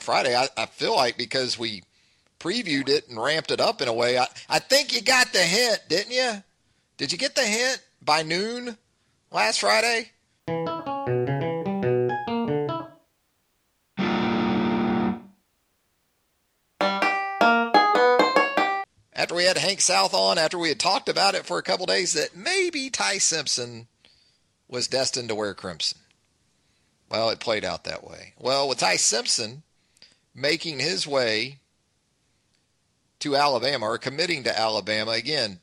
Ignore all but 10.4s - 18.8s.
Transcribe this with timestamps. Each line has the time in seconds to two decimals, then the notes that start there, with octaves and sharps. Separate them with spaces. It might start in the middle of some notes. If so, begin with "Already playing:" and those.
10.48 E3
10.67 E4
10.86 C#4
11.07 B2
11.27 C#3
11.41 E3
11.66 G3
11.83 B2
12.09 G#5
12.28 A#3
12.48 D3
12.69 E4
13.99 G3 A3 A#3 D4 D#4 F4
16.81 G3
17.02 G4
17.41 A#3
17.74 G#4
17.95 B3
18.19 C5
18.36 C#5
18.57 G4